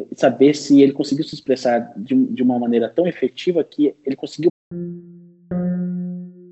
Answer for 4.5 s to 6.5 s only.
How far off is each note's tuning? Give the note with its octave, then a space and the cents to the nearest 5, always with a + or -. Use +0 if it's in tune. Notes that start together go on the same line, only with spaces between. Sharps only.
F3 -10
F3 +40